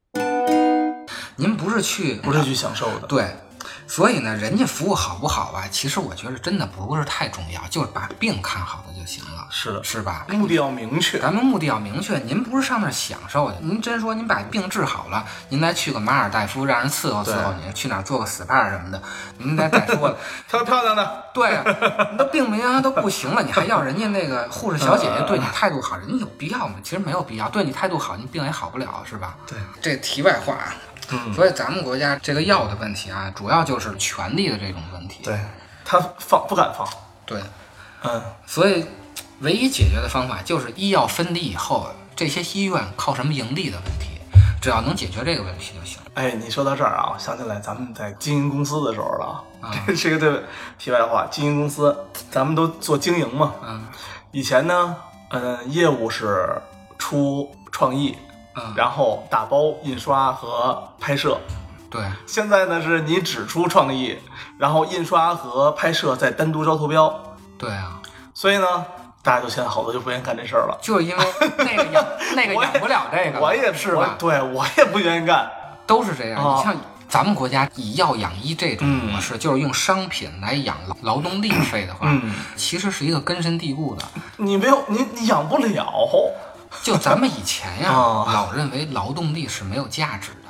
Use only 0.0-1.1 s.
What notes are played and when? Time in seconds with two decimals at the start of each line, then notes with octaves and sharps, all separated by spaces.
0.15 B3 D4 A5
0.47 D#4 F5